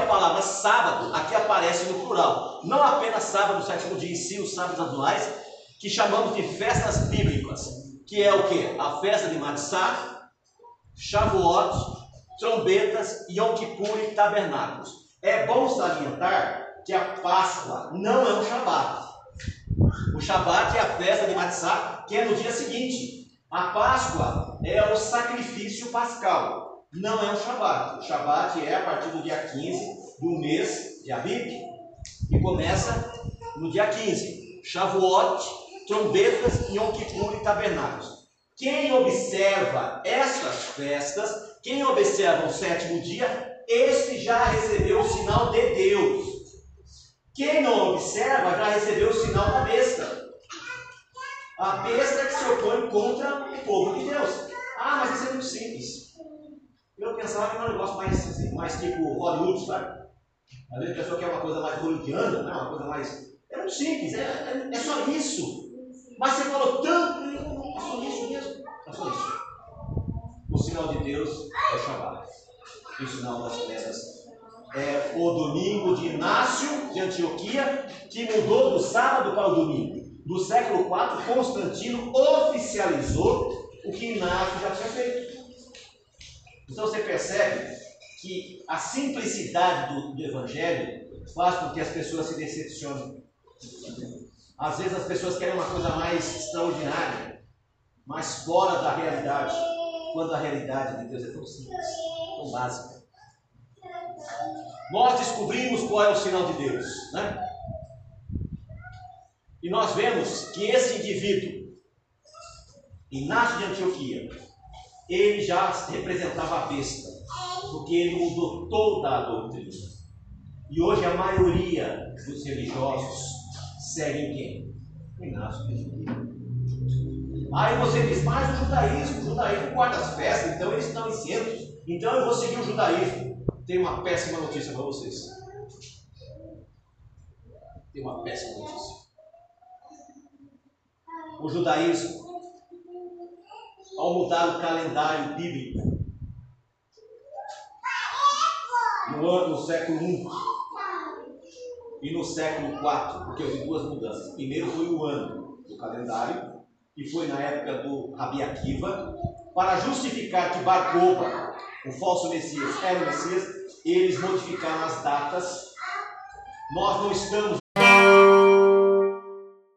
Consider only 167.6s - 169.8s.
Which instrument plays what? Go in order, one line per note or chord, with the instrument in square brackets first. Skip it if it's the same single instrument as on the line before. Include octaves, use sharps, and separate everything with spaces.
[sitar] G3 A#3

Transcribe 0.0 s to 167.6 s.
palavra sábado aqui aparece no plural. Não apenas sábado, sétimo dia em si, os sábados anuais, que chamamos de festas bíblicas, que é o que? A festa de Matzah, Shavuot, trombetas, Yom Kippur e tabernáculos. É bom salientar que a Páscoa não é um Shabat. O Shabat é a festa de Matzah, que é no dia seguinte. A Páscoa é o sacrifício pascal não é um Shabat. O Shabat é a partir do dia 15 do mês de Abib, que começa no dia 15. Shavuot, trombetas, Yom Kippur e tabernáculos. Quem observa estas festas, quem observa o sétimo dia, este já recebeu o sinal de Deus. Quem não observa já recebeu o sinal da besta. A besta que se opõe contra o povo de Deus. Ah, mas isso é muito simples. Eu pensava que era um negócio mais, assim, mais tipo Hollywood, sabe? Às vezes a pessoa quer uma coisa mais hollywoodiana, né? uma coisa mais. É muito simples, é, é, é só isso. Mas você falou tanto, é só isso mesmo. É só isso. O sinal de Deus é o Shabbat. E o sinal das festas é o domingo de Inácio de Antioquia, que mudou do sábado para o domingo. Do século IV, Constantino oficializou o que Inácio já tinha feito. Então você percebe que a simplicidade do, do Evangelho faz com que as pessoas se decepcionem. Às vezes as pessoas querem uma coisa mais extraordinária, mais fora da realidade, quando a realidade de Deus é tão simples, tão básica. Nós descobrimos qual é o sinal de Deus, né? E nós vemos que esse indivíduo, Inácio de Antioquia, ele já representava a besta, porque ele mudou toda a doutrina. E hoje a maioria dos religiosos seguem quem? Inácio Aí você diz, mas o judaísmo, o judaísmo guarda as festas, então eles estão isentos, então eu vou seguir o judaísmo. Tem uma péssima notícia para vocês. Tem uma péssima notícia. O judaísmo ao mudar o calendário bíblico. No ano no século I e no século IV, porque houve duas mudanças. Primeiro foi o ano do calendário, que foi na época do Rabi Akiva, para justificar que Barcoba, o falso Messias, era o Messias, eles modificaram as datas. Nós não estamos